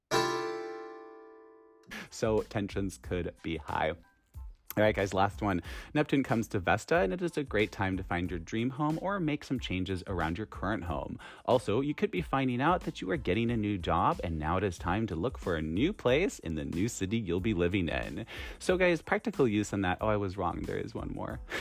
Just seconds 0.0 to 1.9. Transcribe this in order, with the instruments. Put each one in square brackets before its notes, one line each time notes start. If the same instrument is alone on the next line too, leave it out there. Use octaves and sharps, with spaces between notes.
[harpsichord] D4 E4 F4 G4 A4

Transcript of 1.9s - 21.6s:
So tensions could be high. All right, guys, last one. Neptune comes to Vesta, and it is a great time to find your dream home or make some changes around your current home. Also, you could be finding out that you are getting a new job, and now it is time to look for a new place in the new city you'll be living in. So, guys, practical use on that. Oh, I was wrong. There is one more.